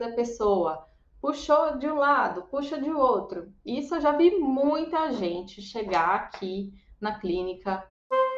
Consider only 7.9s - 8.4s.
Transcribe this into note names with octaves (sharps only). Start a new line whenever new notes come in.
C5